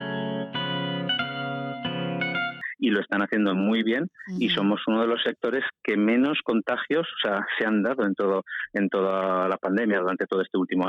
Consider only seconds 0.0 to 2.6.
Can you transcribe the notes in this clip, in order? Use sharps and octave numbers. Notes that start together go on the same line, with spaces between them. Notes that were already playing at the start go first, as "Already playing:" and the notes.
Already playing: C#3 F#3 A3 C#4
C#3 F3 B3 B4
F#5
C#3 F3 B3 F5
C#3 F3 B3
F#5
F5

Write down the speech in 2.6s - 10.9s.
y lo están haciendo muy bien y somos uno de los sectores que menos contagios o sea, se han dado en todo en toda la pandemia durante todo este último